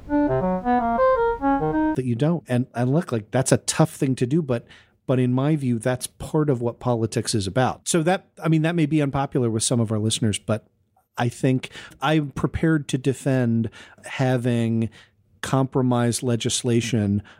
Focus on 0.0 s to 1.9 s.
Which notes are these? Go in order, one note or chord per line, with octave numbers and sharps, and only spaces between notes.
D4
C3
F#3
B3
A#3
C5
A#4
C#4
D#3
D#4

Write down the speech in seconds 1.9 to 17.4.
that you don't. And and look, like that's a tough thing to do, but but in my view, that's part of what politics is about. So that I mean, that may be unpopular with some of our listeners, but I think I'm prepared to defend having compromise legislation